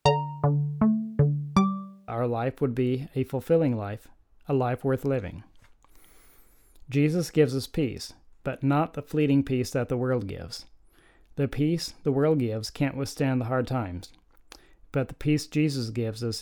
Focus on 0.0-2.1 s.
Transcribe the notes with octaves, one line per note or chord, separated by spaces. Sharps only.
D3 A#5
D3
A3
D3
G3 D6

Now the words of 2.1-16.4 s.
our life would be a fulfilling life, a life worth living. Jesus gives us peace, but not the fleeting peace that the world gives. The peace the world gives can't withstand the hard times, but the peace Jesus gives us